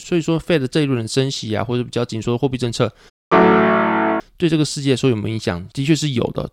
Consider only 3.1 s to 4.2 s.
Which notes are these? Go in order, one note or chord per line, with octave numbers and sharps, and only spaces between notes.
A1 F#3 A3 D6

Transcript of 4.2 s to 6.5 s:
对这个世界来说有没有影响？的确是有的。